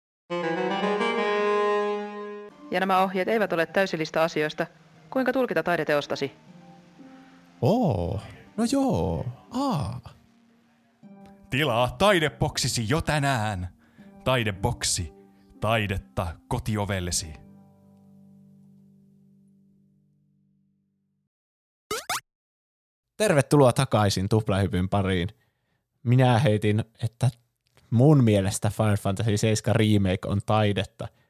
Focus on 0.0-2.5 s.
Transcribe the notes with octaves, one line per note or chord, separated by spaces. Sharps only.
F3
E3
F#3
G3
G#3
A#3
G#3